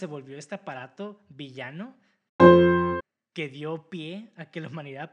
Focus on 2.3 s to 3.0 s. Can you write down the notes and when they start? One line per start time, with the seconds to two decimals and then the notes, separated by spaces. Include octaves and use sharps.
2.40 F2 C5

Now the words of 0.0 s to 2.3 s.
se volvió este aparato villano